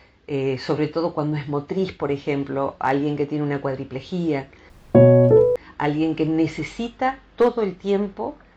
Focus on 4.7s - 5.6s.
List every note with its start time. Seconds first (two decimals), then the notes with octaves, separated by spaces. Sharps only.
4.94 B2 C#5
5.31 A4
5.36 B4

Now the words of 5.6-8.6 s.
alguien que necesita todo el tiempo